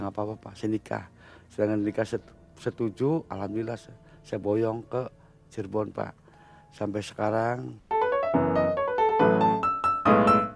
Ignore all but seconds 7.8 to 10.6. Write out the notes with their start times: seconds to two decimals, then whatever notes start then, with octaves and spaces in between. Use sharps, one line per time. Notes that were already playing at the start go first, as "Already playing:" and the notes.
7.91 A4
8.02 B4
8.12 C#5
8.23 E5
8.34 F#1 F#2 E3 B3
8.56 D#5
8.77 C#5
8.88 B4
8.98 A4
9.09 A4
9.19 A1 A2 F#3 A3 B4
9.41 A5
9.63 E6
9.84 E6
10.05 B1 A2 G#3 B3 D#6
10.27 E6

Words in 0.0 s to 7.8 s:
nggak apa-apa pak. Saya nikah. Sedangkan nikah setuju alhamdulillah saya boyong ke Cirebon pak. Sampai sekarang